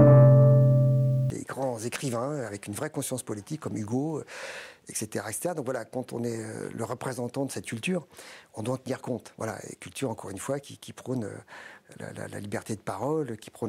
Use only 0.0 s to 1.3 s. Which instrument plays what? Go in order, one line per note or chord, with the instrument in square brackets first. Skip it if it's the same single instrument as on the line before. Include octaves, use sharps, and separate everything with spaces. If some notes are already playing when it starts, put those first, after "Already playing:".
Already playing: [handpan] C3 A3 D4 D5